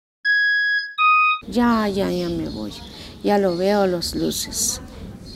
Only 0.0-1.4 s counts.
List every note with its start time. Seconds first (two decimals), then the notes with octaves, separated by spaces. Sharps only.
0.25 G#6
0.98 D#6